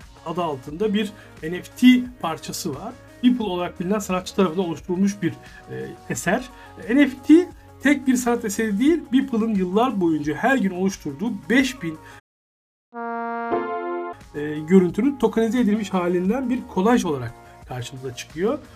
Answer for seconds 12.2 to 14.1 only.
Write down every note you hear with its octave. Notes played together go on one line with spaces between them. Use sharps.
A#3
C4 F4 A4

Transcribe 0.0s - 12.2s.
adı altında bir NFT parçası var. Beeple olarak bilinen sanatçı tarafından oluşturulmuş bir e, eser. NFT tek bir sanat eseri değil, Beeple'ın yıllar boyunca her gün oluşturduğu 5000